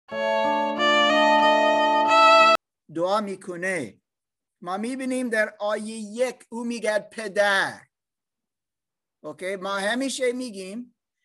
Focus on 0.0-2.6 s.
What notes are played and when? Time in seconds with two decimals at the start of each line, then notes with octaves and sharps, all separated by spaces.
0.11 A3 C#5
0.44 D4
0.77 F4 D5
1.10 D4 D#5
1.42 A3 D#5
1.74 A3
2.07 A3 E5
2.40 A3